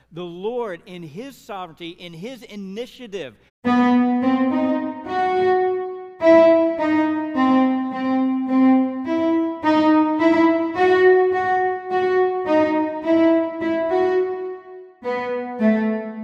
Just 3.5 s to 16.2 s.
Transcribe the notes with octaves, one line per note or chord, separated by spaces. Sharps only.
B3
C4
D#4
F#4
E4
D#4
C4
C4
C4
E4
D#4
E4
F#4
F#4
F#4
D#4
E4
E4
F#4
B3
A3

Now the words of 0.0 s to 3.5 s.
The Lord, in His sovereignty, in His initiative,